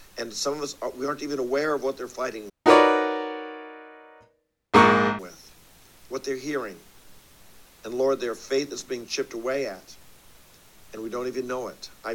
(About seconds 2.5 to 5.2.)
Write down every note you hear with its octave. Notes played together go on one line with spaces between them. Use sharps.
D#4 F#4 A#4 B4 C#5 D5
A#1 G#2 A#3 C#6